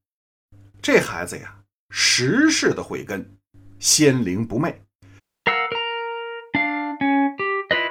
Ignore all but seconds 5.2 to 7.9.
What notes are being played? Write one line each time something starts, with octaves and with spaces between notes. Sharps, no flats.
A#4 F5 F#5 E6
A#4 A#5
D4 F5
C#4
G4
E4 F4 B4 D#5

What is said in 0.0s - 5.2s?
这孩子呀，十世的慧根，仙灵不昧，